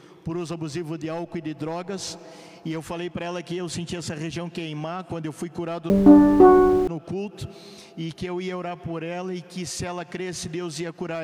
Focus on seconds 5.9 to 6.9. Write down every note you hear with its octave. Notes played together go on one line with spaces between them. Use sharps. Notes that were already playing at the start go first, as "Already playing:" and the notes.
Already playing: G3
D4
F#4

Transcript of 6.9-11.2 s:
no culto e que eu ia orar por ela e que se ela cresce, Deus ia curar